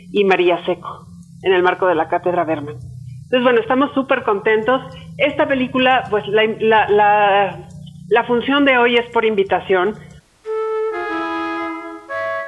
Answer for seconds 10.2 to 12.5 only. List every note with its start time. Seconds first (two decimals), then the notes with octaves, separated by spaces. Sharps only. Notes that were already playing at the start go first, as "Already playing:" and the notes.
10.45 A4
10.92 F4 G#4
11.08 E4
12.09 C#5 E5